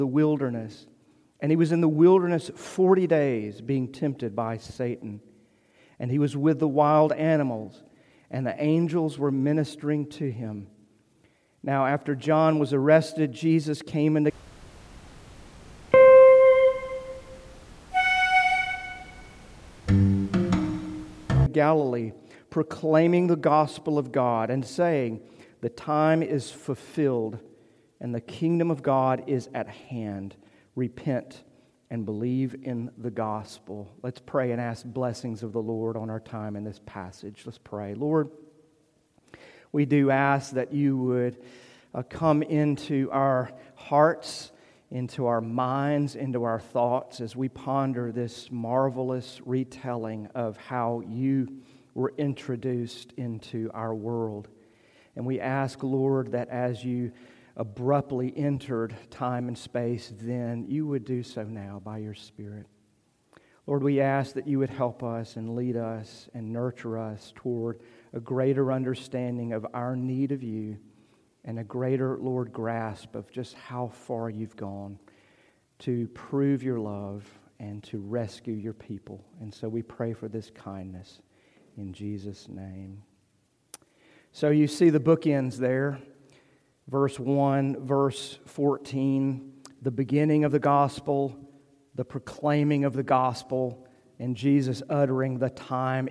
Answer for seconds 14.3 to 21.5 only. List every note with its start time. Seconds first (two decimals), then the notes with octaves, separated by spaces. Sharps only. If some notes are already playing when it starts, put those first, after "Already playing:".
15.94 C5
17.93 F#5
19.88 G2
20.34 F3
20.52 D#4
21.30 C2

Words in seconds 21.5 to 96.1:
Galilee, proclaiming the gospel of God and saying, The time is fulfilled, and the kingdom of God is at hand repent, and believe in the gospel. Let's pray and ask blessings of the Lord on our time in this passage. Let's pray. Lord, we do ask that you would uh, come into our hearts, into our minds, into our thoughts as we ponder this marvelous retelling of how you were introduced into our world. And we ask, Lord, that as you abruptly entered time and space then, you would do so now by your Spirit. Lord, we ask that you would help us and lead us and nurture us toward a greater understanding of our need of you and a greater, Lord, grasp of just how far you've gone to prove your love and to rescue your people. And so we pray for this kindness in Jesus' name. So you see the bookends there verse 1, verse 14, the beginning of the gospel, the proclaiming of the gospel, and Jesus uttering, The time